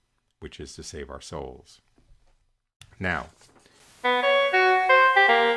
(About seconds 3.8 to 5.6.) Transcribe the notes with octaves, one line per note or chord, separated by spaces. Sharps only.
B3
C#5
F#4
C5
G4
A#3